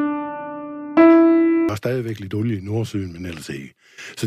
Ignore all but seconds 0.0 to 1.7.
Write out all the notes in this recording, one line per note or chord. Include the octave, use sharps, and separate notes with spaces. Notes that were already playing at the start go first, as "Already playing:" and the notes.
Already playing: D4
E4